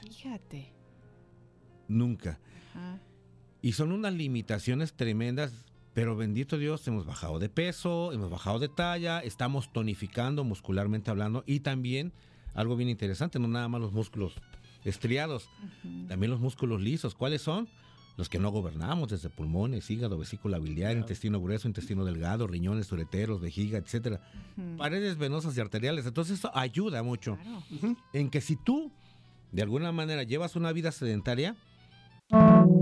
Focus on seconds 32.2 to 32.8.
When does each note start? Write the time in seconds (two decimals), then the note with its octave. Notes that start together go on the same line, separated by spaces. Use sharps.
32.33 F#3 A3
32.40 E3
32.48 F#3